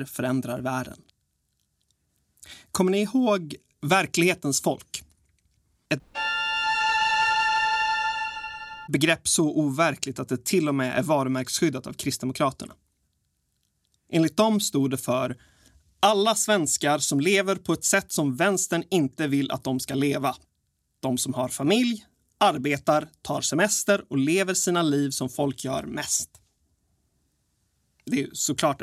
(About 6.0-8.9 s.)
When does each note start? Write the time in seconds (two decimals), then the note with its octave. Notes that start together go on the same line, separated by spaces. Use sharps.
6.15 A5 F6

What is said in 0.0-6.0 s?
förändrar världen. Kommer ni ihåg verklighetens folk? Ett